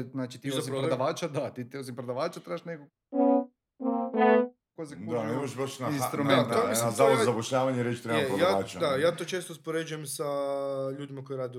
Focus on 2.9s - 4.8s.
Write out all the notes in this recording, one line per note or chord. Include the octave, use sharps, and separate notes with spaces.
B3 C#4
A#3 C4
A3 B3